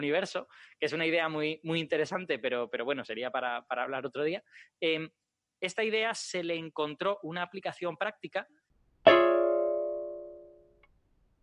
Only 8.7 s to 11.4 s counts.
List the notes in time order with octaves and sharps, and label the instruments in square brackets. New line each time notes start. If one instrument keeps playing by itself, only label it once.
[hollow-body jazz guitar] F4 G#4 C#5 D5 E5